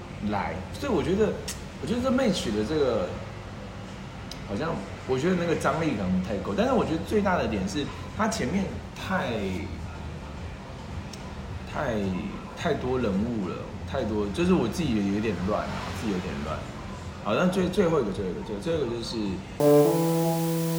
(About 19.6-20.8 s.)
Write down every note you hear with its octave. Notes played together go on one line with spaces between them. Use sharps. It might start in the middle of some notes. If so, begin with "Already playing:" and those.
Already playing: D3
E3
E3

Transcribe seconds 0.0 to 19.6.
来，所以我觉得，我觉得这 match 的这个 好像我觉得那个张力可能不太够。但是我觉得最大的点是，他前面太太太多人物了，太多，就是我自己也有点乱啊，自己有点乱。好，那最最后一个，最后一个，最最后一个就是